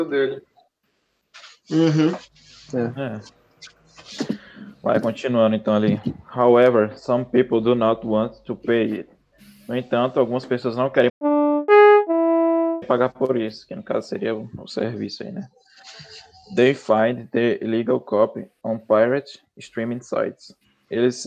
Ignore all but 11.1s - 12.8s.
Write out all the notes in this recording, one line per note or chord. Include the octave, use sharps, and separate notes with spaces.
D4
G#4
E4